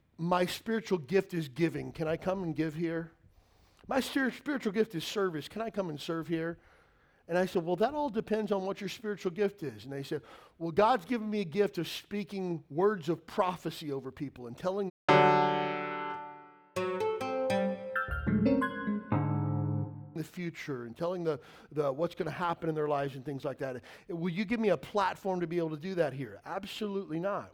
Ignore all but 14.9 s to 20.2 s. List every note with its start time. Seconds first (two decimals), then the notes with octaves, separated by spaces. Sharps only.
15.08 D3 F#3 G3
16.76 F#3
17.00 A4
17.21 C4
17.50 G3
17.95 E6 F6 G6 A6
18.08 A1 D2 F6 G6
18.27 A2 D3 F3 F#3 G#3 A3
18.46 C4 C#4 A#4 C#5
18.61 C6 F#6 G#6
18.87 G#3
19.12 G#2 D3